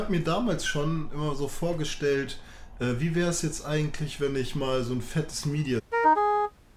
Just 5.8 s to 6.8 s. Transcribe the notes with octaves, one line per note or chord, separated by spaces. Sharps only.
A#4
D#4
G#4